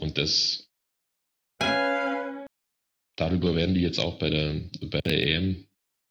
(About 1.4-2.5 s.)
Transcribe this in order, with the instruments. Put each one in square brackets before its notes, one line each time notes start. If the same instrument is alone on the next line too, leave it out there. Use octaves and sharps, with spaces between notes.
[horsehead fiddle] C#4 [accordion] B4 [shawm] F5 [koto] G#5